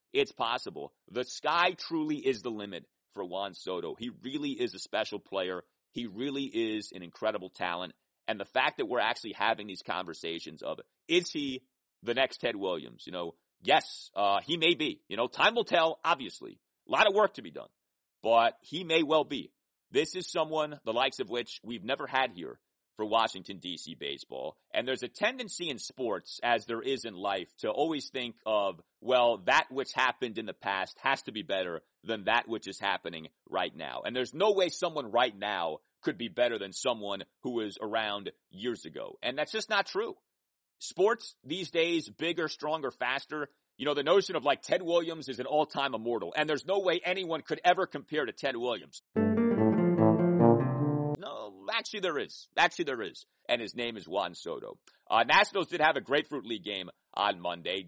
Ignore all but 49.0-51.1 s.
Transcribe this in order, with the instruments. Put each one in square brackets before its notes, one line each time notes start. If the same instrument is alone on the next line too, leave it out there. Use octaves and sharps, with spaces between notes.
[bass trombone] G2 [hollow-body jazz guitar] A3
[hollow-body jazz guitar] A#3
G3
[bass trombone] A2 [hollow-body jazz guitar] A3
[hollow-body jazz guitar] G3
F3
[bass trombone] A2 [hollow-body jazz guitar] E3
[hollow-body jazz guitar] F3
[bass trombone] A#2 [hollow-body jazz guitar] D3
[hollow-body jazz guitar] C3
[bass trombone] D3